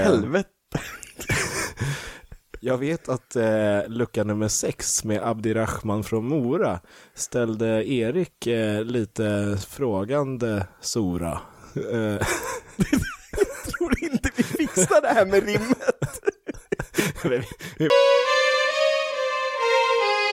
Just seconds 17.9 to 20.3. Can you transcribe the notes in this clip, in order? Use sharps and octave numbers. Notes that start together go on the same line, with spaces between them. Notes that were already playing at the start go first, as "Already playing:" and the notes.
Already playing: B4 C#5
C5 D5
C#5 D#5
C5 D5
A#4 C5
G#4